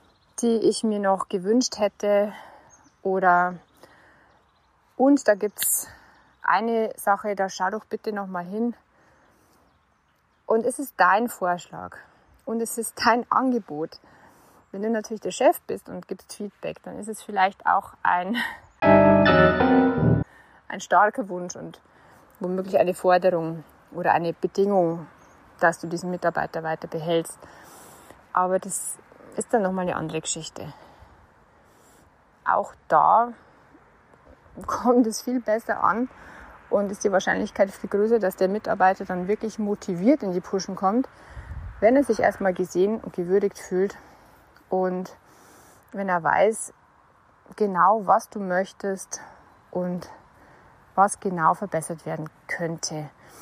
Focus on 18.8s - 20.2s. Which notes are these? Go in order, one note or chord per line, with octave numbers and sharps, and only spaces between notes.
G1 G3 D4 D#4 E5 G#5
E2 F#3 D#5 E6 F#6 A6
B3 C4 A#4 B4
A#1 D#2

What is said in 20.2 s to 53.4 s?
ein starker Wunsch und womöglich eine Forderung oder eine Bedingung, dass du diesen Mitarbeiter weiter behältst. Aber das ist dann nochmal eine andere Geschichte. Auch da kommt es viel besser an und ist die Wahrscheinlichkeit viel größer, dass der Mitarbeiter dann wirklich motiviert in die Pushen kommt, wenn er sich erstmal gesehen und gewürdigt fühlt und wenn er weiß genau, was du möchtest und was genau verbessert werden könnte.